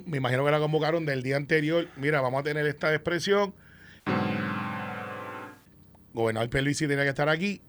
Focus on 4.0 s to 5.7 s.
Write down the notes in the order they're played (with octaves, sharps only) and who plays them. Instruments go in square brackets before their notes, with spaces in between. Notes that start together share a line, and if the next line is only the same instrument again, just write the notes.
[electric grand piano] G#2 B2 D3 F#3 C4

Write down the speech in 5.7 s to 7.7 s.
Gobernador Pierluisi tenía que estar aquí.